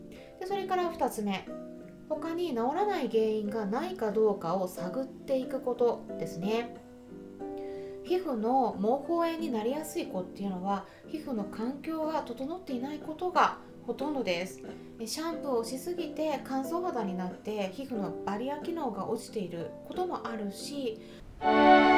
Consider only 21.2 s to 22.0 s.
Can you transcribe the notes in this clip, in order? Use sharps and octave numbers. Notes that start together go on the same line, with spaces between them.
A3 D4 F#4 A4 F#5